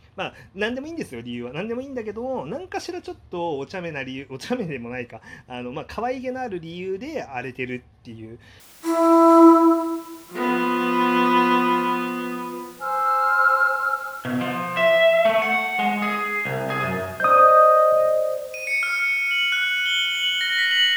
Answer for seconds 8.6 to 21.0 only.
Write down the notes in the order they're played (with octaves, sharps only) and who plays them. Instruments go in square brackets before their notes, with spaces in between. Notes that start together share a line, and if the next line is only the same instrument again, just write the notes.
[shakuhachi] E4
[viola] F3 B3
[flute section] C5 G#5 E6 F6
[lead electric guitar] B2
F3
E5
A3
F#5
G#3
G#4
C2
G#4
F#2
[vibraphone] C5 D5 [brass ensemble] D#5 [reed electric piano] D#6 G6
[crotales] D#7
C#7
F6
C#7
F#7
F#6
G7
F#7
A#6
B6
F#7